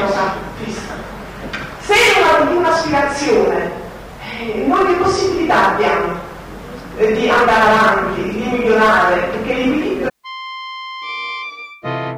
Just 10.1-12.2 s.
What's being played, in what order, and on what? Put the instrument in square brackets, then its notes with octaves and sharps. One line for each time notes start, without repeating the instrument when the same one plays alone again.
[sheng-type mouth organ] C6
[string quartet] D6
[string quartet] C3 E3 A3 [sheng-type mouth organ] F4 D#5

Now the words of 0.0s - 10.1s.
cosa fissa. Se è una continua aspirazione, eh, noi che possibilità abbiamo? eh, di andare avanti, di migliorare, perché l'equilibrio